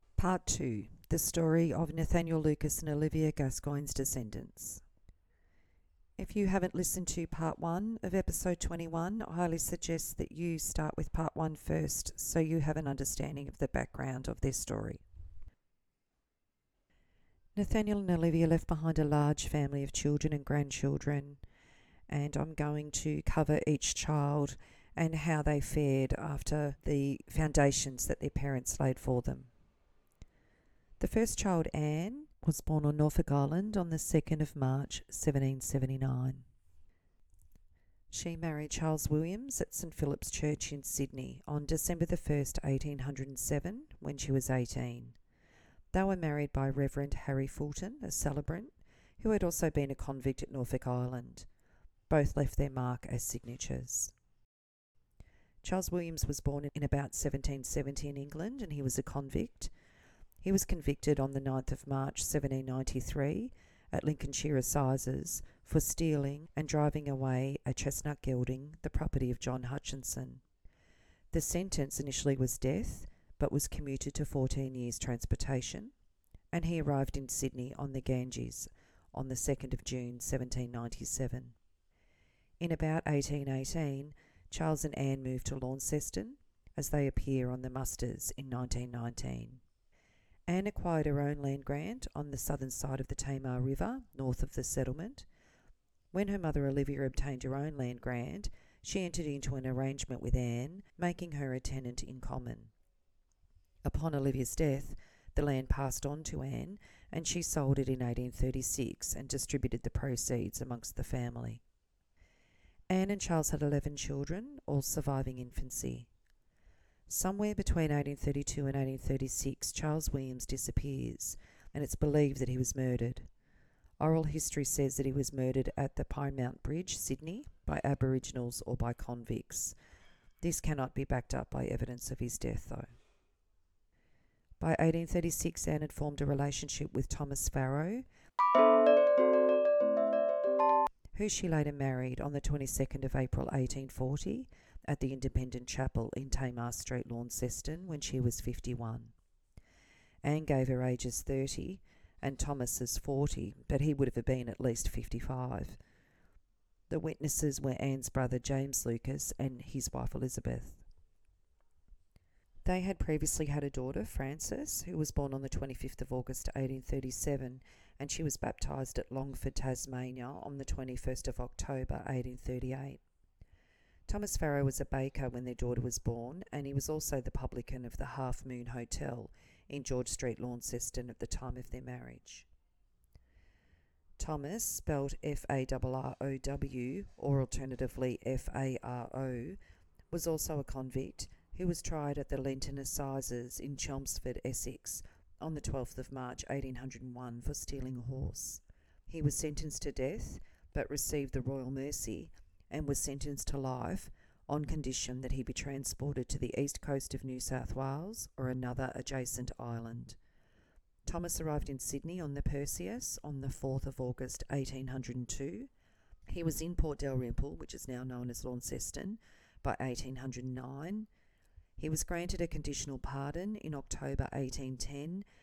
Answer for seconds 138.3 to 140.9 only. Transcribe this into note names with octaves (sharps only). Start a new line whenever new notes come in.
B5 D6
B3 D4 A4 C5 E5
D5
C5
D5
C4 F#4 A4 C5
D5
D5
D5
A3 C4 E4 C5
C5 E5
C5
D5
C5
C4 G4 D5
A5 C6
A5